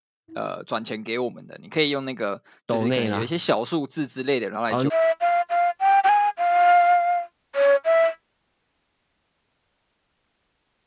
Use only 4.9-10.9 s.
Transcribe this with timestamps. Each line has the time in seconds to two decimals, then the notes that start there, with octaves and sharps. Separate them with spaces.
4.91 E5
5.21 F5
5.50 F5
5.80 G5
6.04 G5
6.09 G#5
6.38 F5
7.55 C#5
7.85 E5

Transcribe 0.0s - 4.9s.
呃转钱给我们的，你可以用那个抖内有一些小数字之类的，然后来纠正。